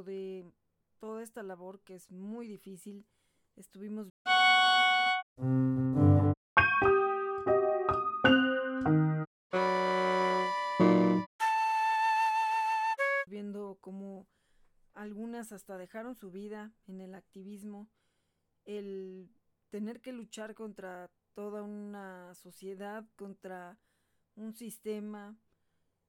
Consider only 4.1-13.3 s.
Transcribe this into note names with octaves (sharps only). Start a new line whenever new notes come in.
F#5 C#6
C3
G2 D3
C#6 G6 D#7
G4 D#6
F#4 G4 D#5
D#6
C4 F#6 F7
D#3
F#3 D5 B5
A#2 F#3 D#4
A5
C#5